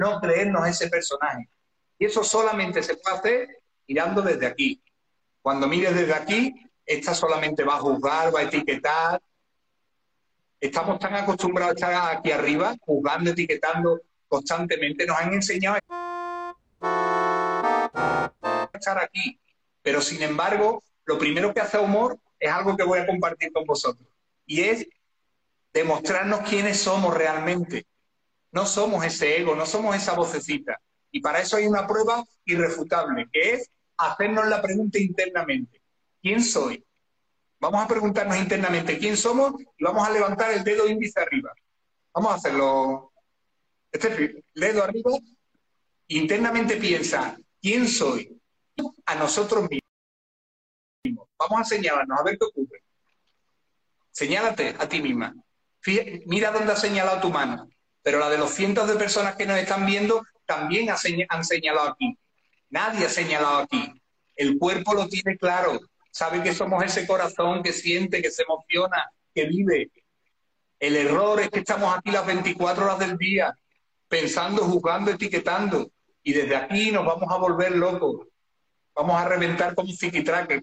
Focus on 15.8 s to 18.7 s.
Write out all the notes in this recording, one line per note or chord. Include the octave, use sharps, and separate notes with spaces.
F4
F3 E4 F#4 A4
A#3 B3 D#4 G4 A4
D2 C3 D#3 E3 B3 A#4
A#2 A3 A#3 D#4 C5 A5